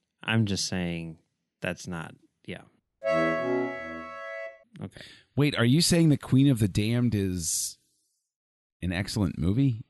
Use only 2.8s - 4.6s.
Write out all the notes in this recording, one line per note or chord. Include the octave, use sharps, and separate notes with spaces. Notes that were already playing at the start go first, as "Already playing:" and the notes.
E2 C#5 E5
B2 F#3 C#4
E2